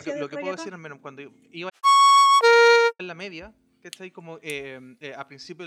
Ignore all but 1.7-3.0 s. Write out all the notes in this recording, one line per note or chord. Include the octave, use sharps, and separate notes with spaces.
C#6
A#4